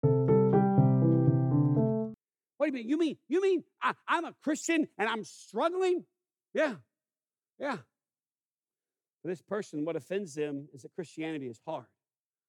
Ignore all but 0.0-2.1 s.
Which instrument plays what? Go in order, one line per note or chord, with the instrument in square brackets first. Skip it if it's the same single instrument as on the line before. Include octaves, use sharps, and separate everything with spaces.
[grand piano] C3 A4
G3 A4
G3 G4
C3
E3
C3
D3
A3